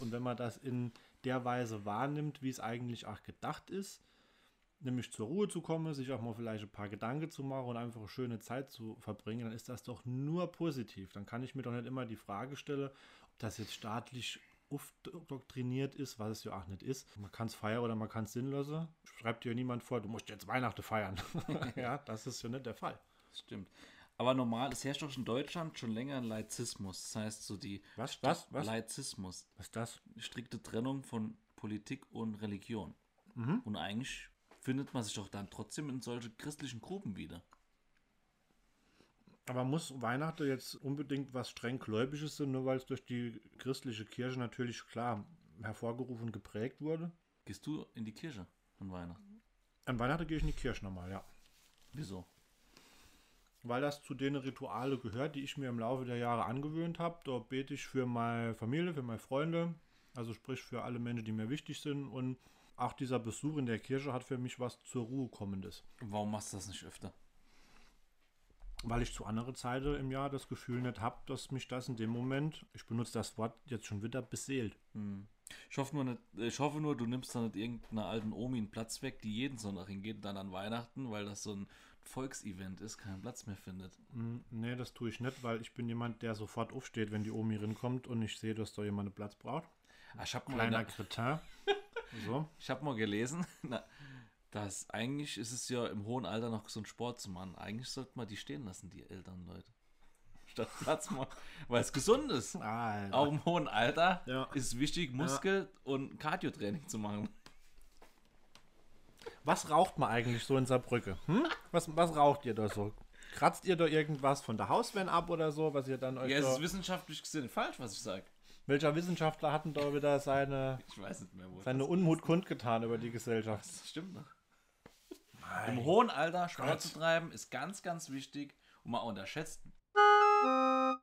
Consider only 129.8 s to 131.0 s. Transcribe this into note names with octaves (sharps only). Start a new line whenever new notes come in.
G#4 F#6
E6
C4 D#6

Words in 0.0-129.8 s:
Und wenn man das in der Weise wahrnimmt, wie es eigentlich auch gedacht ist, nämlich zur Ruhe zu kommen, sich auch mal vielleicht ein paar Gedanken zu machen und einfach eine schöne Zeit zu verbringen, dann ist das doch nur positiv. Dann kann ich mir doch nicht immer die Frage stellen, ob das jetzt staatlich aufdoktriniert ist, was es ja auch nicht ist. Man kann es feiern oder man kann es sinnlosen. Schreibt dir niemand vor, du musst jetzt Weihnachten feiern. ja, das ist ja nicht der Fall. Stimmt. Aber normal, es herrscht doch in Deutschland schon länger ein Laizismus. Das heißt, so die Was? Was? Was? Laizismus, Was ist das? strikte Trennung von Politik und Religion. Mhm. Und eigentlich findet man sich doch dann trotzdem in solche christlichen Gruppen wieder. Aber muss Weihnachten jetzt unbedingt was streng Gläubiges sein, nur weil es durch die christliche Kirche natürlich klar hervorgerufen und geprägt wurde? Gehst du in die Kirche an Weihnachten? An Weihnachten gehe ich in die Kirche nochmal, ja. Wieso? Weil das zu den Rituale gehört, die ich mir im Laufe der Jahre angewöhnt habe. Dort bete ich für meine Familie, für meine Freunde, also sprich für alle Menschen, die mir wichtig sind. Und auch dieser Besuch in der Kirche hat für mich was zur Ruhe kommendes. Warum machst du das nicht öfter? Weil ich zu anderen Zeiten im Jahr das Gefühl nicht habe, dass mich das in dem Moment, ich benutze das Wort jetzt schon wieder, beseelt. Ich hoffe, nur nicht, ich hoffe nur, du nimmst da nicht irgendeiner alten Omi einen Platz weg, die jeden Sonntag hingeht und dann an Weihnachten, weil das so ein Volksevent ist, keinen Platz mehr findet. Nee, das tue ich nicht, weil ich bin jemand, der sofort aufsteht, wenn die Omi kommt und ich sehe, dass da jemand einen Platz braucht. Ah, ich habe mal, Kleiner na- Kretin. So. ich hab mal gelesen, na, dass eigentlich ist es ja im hohen Alter noch so ein Sport zu machen. Eigentlich sollte man die stehen lassen, die älteren Leute. Statt Platz machen, weil es gesund ist. Alter. Auch im hohen Alter Ja. ist es wichtig, Muskel- und Cardio-Training zu machen. Was raucht man eigentlich so in Saarbrücke? Hm? Was, was raucht ihr da so? Kratzt ihr da irgendwas von der Hauswand ab oder so, was ihr dann euch Ja, es ist wissenschaftlich gesehen falsch, was ich sage. Welcher Wissenschaftler hatten da wieder seine, Ich weiß nicht mehr, wo seine Unmut kundgetan über die Gesellschaft? das stimmt noch. Im hohen Alter Sport zu treiben ist ganz, ganz wichtig und man unterschätzt,